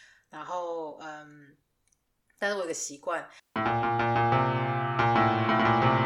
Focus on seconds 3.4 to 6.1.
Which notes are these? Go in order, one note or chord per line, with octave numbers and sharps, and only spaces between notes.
A2
A#2
A#2
A#2
A#2
C3
A#2
A2
A2
A2
A#2
C3